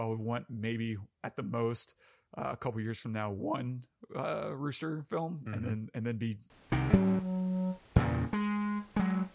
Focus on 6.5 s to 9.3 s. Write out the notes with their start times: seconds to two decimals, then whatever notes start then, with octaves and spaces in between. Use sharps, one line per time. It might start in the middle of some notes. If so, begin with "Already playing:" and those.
6.72 C2 C3 D#3
6.93 G#2 F#3 G3 C#4
7.19 F#3
7.96 E2 G2 A#2 C#3
8.33 G#3
8.96 F#3 G#3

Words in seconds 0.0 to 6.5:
I would want maybe at the most uh, a couple years from now one uh, Rooster film, and then and then be